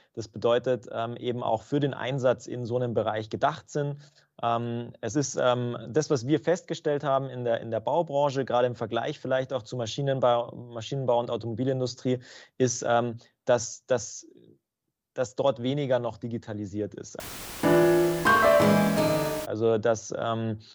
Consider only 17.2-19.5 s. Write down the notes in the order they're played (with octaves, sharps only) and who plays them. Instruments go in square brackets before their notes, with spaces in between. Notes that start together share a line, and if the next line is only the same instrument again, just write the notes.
[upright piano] E3 D4 [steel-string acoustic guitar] F3
[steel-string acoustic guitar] A3 A#3 [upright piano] C6 C#6 G6
[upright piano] D5 E5
[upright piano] E3 [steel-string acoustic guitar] G#3 A#3 C#4
[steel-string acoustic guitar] G2 D3 D#4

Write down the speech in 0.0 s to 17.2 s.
Das bedeutet ähm, eben auch für den Einsatz in so einem Bereich gedacht sind. Ähm, es ist ähm, das, was wir festgestellt haben in der, in der Baubranche, gerade im Vergleich vielleicht auch zu Maschinenbau, Maschinenbau und Automobilindustrie, ist, ähm, dass, dass dass dort weniger noch digitalisiert ist.